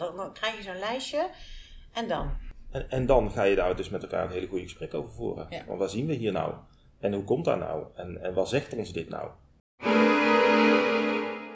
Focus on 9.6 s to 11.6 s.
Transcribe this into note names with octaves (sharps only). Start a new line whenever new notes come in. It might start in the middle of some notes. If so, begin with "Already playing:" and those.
A3 C4 D4 G#4 A#4 B4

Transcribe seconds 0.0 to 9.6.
Dan, dan krijg je zo'n lijstje en dan? En, en dan ga je daar dus met elkaar een hele goede gesprek over voeren. Ja. Want wat zien we hier nou? En hoe komt dat nou? En, en wat zegt ons dit nou?